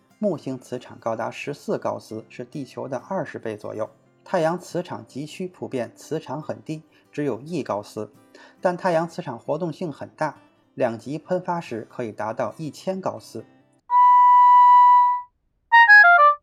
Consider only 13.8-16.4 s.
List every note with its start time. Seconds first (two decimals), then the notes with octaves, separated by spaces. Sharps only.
13.92 B5
15.73 A#5
15.88 G#5
16.04 F5
16.18 D5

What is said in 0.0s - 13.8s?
木星磁场高达十四高斯，是地球的二十倍左右。太阳磁场极区普遍磁场很低，只有一高斯，但太阳磁场活动性很大，两极喷发时可以达到一千高斯。